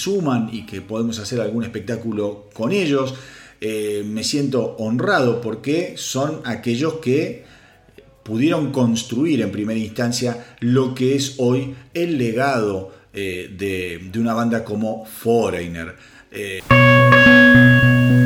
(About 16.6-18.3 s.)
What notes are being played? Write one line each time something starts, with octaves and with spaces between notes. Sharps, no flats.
B2 C#5
B3
C#5
B3
B2
B2
B3